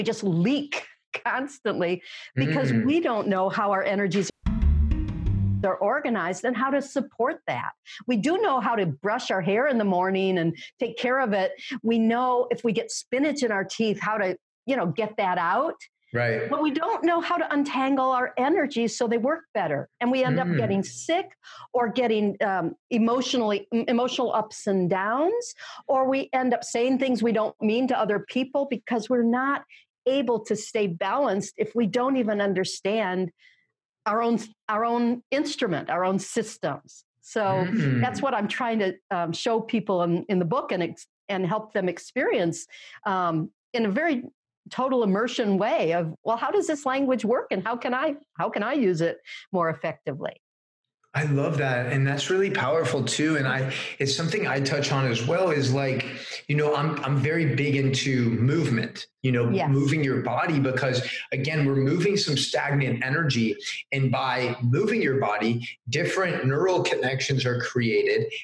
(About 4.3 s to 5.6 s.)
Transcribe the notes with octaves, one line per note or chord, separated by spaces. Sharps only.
A3
D2
D#4
E3
G2